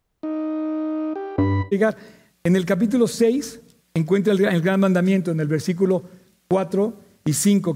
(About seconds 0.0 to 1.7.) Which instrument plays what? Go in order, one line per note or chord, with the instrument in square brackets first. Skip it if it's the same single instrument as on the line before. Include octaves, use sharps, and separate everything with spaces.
[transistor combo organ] D#4
G4
[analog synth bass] G2 [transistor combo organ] B5